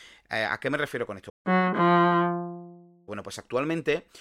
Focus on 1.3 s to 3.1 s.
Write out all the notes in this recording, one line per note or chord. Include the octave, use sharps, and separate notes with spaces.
F#3
F3